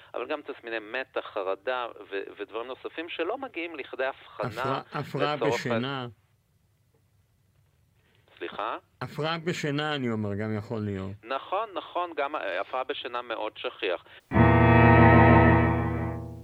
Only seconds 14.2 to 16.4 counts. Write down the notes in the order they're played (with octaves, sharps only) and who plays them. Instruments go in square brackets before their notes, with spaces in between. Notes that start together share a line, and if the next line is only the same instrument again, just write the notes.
[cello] E2 A#2